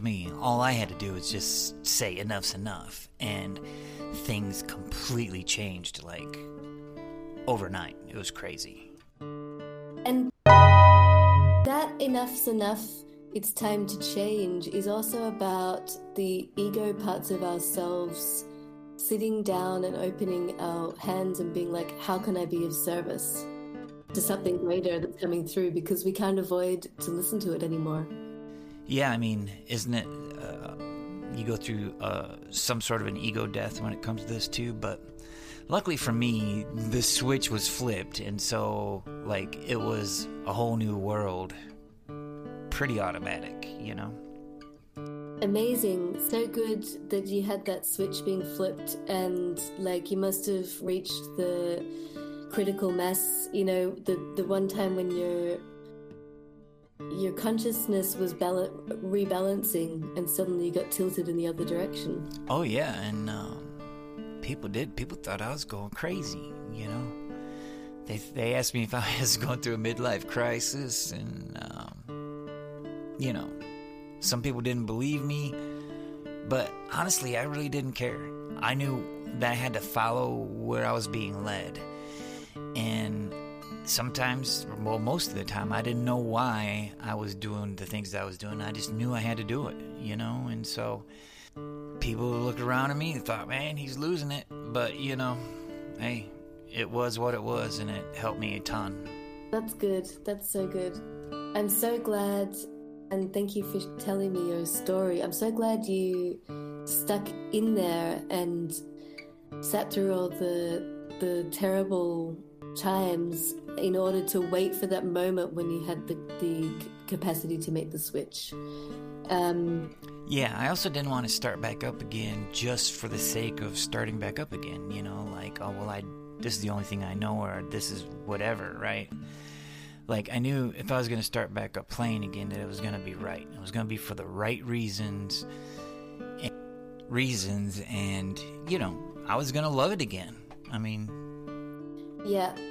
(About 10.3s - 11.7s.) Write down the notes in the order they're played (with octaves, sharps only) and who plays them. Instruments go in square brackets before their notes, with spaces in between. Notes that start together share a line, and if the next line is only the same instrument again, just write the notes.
[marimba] F#2 G5 F#6 [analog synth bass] C#3 [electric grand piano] D#5 B5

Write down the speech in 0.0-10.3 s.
me, all I had to do was just say enough's enough, and things completely changed like overnight. It was crazy. And